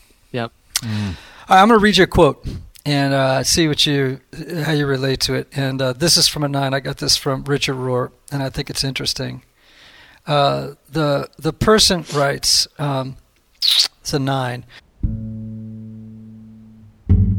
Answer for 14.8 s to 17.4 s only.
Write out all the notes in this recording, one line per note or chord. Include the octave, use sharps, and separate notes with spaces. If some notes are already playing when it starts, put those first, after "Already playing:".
A2
G#1 F#2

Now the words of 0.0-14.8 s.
yep All right, I'm going to read you a quote and uh, see what you how you relate to it. And uh, this is from a nine. I got this from Richard Rohr, and I think it's interesting. Uh, the the person writes, um, it's a nine.